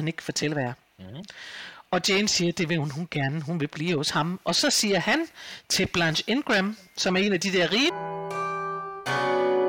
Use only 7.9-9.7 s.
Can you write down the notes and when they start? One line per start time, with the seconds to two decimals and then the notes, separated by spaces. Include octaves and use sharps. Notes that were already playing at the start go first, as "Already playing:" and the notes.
Already playing: E3 G3 B4
8.31 G4
9.06 C#3 F#3 B3 D4 F#4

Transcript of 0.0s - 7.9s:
han ikke kan fortælle, hvad er. Mm. Og Jane siger, det vil hun, hun gerne, hun vil blive hos ham. Og så siger han til Blanche Ingram, som er en af de der rige